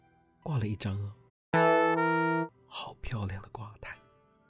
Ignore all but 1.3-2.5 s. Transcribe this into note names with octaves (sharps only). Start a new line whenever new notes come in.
E3 A4
A#4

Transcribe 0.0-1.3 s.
挂了一张